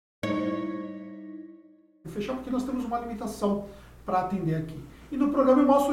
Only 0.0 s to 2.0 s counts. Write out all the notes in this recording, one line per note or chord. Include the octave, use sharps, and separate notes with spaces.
G3 D#4 E4 C#5